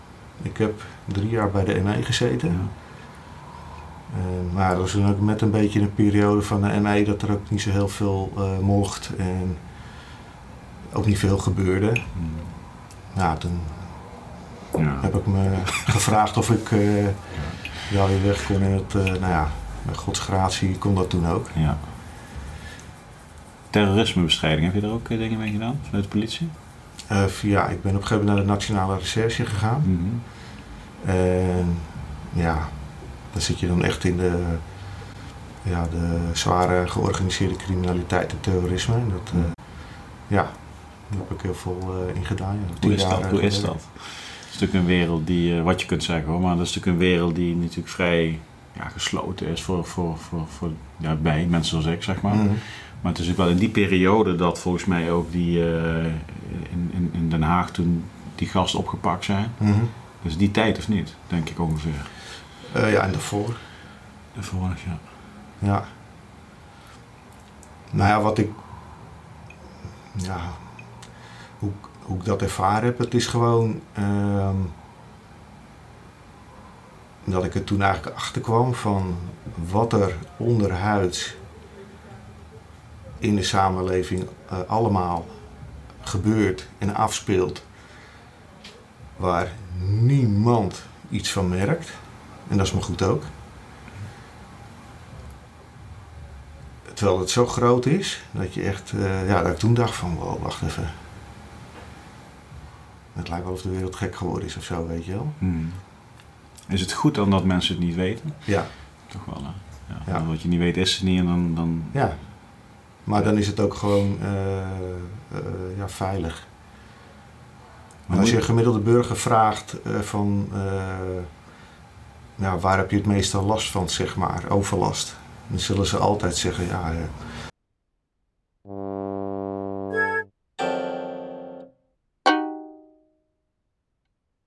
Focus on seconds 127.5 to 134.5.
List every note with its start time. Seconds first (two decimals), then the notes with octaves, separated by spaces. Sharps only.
128.67 G2
129.91 A4 G#6
130.59 F2 D#3 F#3 G4 A5
132.26 D#4 F#4 G4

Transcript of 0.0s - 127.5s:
ik heb drie jaar bij de ME gezeten. Ja. Eh, maar dat was toen ook met een beetje een periode van de ME dat er ook niet zo heel veel eh, mocht en ook niet veel gebeurde. Mhm. Ja, toen Ja. heb ik me gevraagd of ik eh ja, weer weg kon. En nou ja, met godsgratie kon dat toen ook. ja. Terrorismebestrijding, heb je daar ook dingen mee gedaan vanuit de politie? Via, ik ben op een gegeven moment naar de Nationale Recherche gegaan. En ja, dan zit je dan echt in de, ja, de zware georganiseerde criminaliteit en terrorisme. En dat, eh, ja, daar heb ik heel veel eh, in gedaan. Ja. Hoe is dat? eh, Hoe is geleden. dat? Het is natuurlijk een wereld die, eh, wat je kunt zeggen hoor, maar dat is natuurlijk een wereld die natuurlijk vrij ja, gesloten is voor, voor, voor, voor ja, bij mensen zoals ik, zeg maar. Mhm. Maar het is ook wel in die periode dat volgens mij ook die eh, in, in, in Den Haag toen die gasten opgepakt zijn. Mhm. Dus die tijd of niet, denk ik ongeveer. Eh, ja, en daarvoor. Vorig jaar. Ja. Nou ja, wat ik. Ja. Hoe, hoe ik dat ervaren heb, het is gewoon. ehm, dat ik er toen eigenlijk achter kwam van wat er onderhuids in de samenleving eh, allemaal gebeurt en afspeelt. Waar niemand iets van merkt. En dat is maar goed ook. Terwijl het zo groot is, dat je echt, eh, ja, dat ik toen dacht van, wow, wacht even. Het lijkt wel of de wereld gek geworden is of zo, weet je wel. Hmm. Is het goed dan dat mensen het niet weten? Ja, Toch wel, hè? Ja, Wat je niet weet is het niet en dan... dan ja. Maar dan is het ook gewoon eh, eh, ja, veilig. Maar als je een gemiddelde burger vraagt van, eh, ja, waar heb je het meeste last van, zeg maar, overlast. Dan zullen ze altijd zeggen, ja, eh,